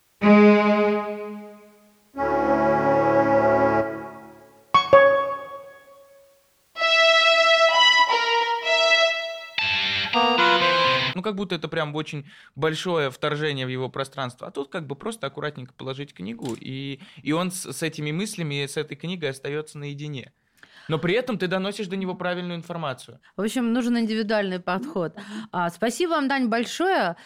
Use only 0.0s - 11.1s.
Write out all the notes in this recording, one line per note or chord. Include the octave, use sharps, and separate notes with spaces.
G#3
D2 A2 C#4
C#6
C#5
E5
B5
A#4
E5
G3 A5
A#3 B3 A#5
F#3 F4 B4
E3 C5
C3 B3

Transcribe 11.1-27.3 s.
Ну, как будто это прям очень большое вторжение в его пространство. А тут как бы просто аккуратненько положить книгу, и, и он с, с этими мыслями, с этой книгой остается наедине. Но при этом ты доносишь до него правильную информацию. В общем, нужен индивидуальный подход. А, спасибо вам, Дань, большое.